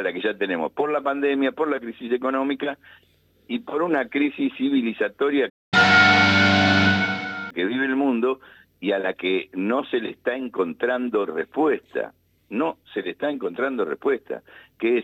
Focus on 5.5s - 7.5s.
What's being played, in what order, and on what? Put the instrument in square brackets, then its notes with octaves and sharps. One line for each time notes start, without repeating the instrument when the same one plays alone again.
[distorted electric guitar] G2 A3 [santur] A4 A#4 F5 [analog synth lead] F#5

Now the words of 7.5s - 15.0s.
que vive el mundo y a la que no se le está encontrando respuesta. No se le está encontrando respuesta. Que